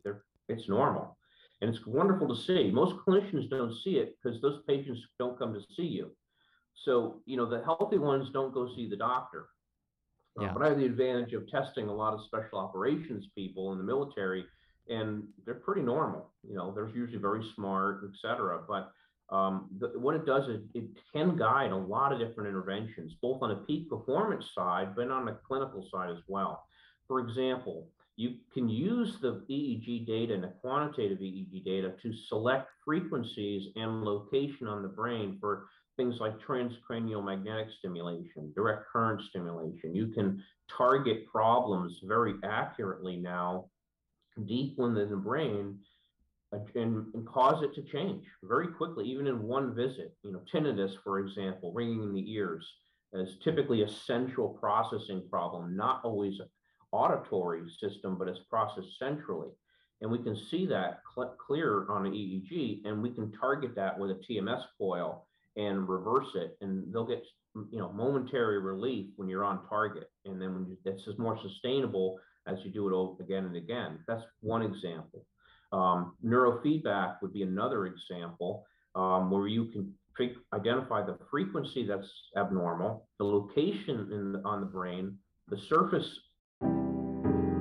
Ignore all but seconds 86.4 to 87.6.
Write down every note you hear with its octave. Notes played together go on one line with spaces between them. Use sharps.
E2 C3 E3 G3 G4
F2 C3 D#3 G3 G#4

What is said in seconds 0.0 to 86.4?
They're it's normal, and it's wonderful to see. Most clinicians don't see it because those patients don't come to see you. So you know the healthy ones don't go see the doctor. Uh, yeah. Uh, but I have the advantage of testing a lot of special operations people in the military, and they're pretty normal. You know, they're usually very smart, et cetera. But um, the, what it does is it can guide a lot of different interventions, both on the peak performance side, but on the clinical side as well. For example, you can use the EEG data and the quantitative EEG data to select frequencies and location on the brain for things like transcranial magnetic stimulation, direct current stimulation. You can target problems very accurately now, deep within the brain, uh, and, and, cause it to change very quickly, even in one visit. You know, tinnitus, for example, ringing in the ears, is typically a central processing problem, not always an auditory system, but it's processed centrally. And we can see that cl- clear on an EEG, and we can target that with a TMS coil and reverse it, and they'll get you know momentary relief when you're on target, and then when you, this is more sustainable as you do it again and again. That's one example. Um, neurofeedback would be another example um, where you can identify the frequency that's abnormal, the location the, on the brain, the surface